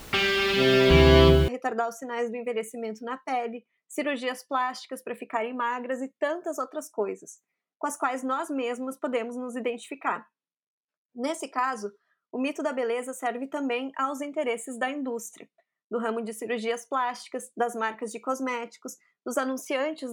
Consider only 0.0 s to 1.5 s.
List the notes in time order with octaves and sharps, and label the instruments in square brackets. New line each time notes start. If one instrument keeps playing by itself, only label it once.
[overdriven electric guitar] G3
[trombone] C3
[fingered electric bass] D2 [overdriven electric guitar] E3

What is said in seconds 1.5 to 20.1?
retardar os sinais do envelhecimento na pele, cirurgias plásticas para ficarem magras e tantas outras coisas, com as quais nós mesmos podemos nos identificar. Nesse caso, o mito da beleza serve também aos interesses da indústria, do ramo de cirurgias plásticas, das marcas de cosméticos, dos anunciantes